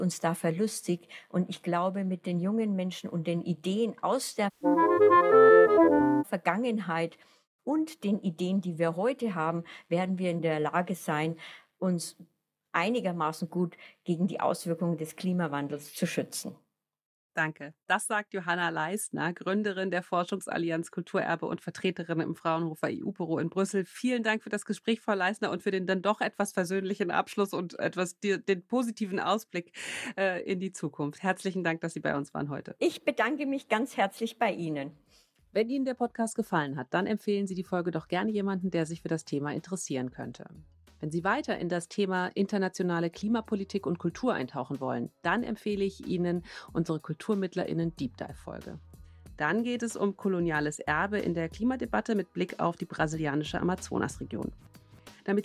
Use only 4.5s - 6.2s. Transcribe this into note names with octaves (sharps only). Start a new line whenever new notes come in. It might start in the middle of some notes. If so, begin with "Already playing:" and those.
F3 D4
E4
G#2
F4
G#2 G#4
F3 F4
G#4
C3 A4
F3
E2 G#4
E4
E2 D4
C3